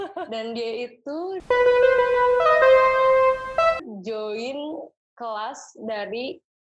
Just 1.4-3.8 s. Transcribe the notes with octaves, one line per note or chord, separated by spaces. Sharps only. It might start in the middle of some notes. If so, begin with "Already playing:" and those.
B4
B4
C5
B4
B4
E5
D#5
C5
E5